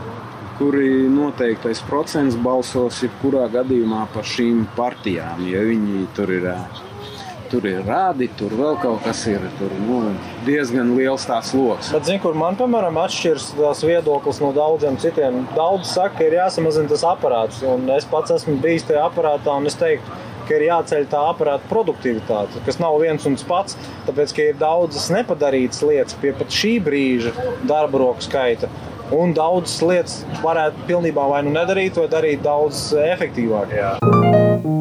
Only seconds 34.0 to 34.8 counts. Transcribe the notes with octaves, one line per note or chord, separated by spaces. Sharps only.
A#2 F3 G#3 D#6
D6
F5
D#5
D#3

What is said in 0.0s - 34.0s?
kuri noteiktais procents balsos jebkurā gadījumā par šīm partijām. Ja viņi tur ir, tur ir rādi, tur vēl kaut kas ir, tur nu, diezgan liels tās lokus. Bet, zini, kur man, piemēram, atšķiras tās viedoklis no daudziem citiem. Daudz saka, ka ir jāsamazina tas aparāts, un es pats esmu bijis tajā aparātā, un es teiktu, ka ir jāceļ tā aparāta produktivitāte, kas nav viens un tas pats. Tāpēc, ka ir daudzas nepadarītas lietas pie pat šī brīža darba roku skaita. Un daudzas lietas varētu pilnībā vai nu nedarīt, vai darīt daudz efektīvāk.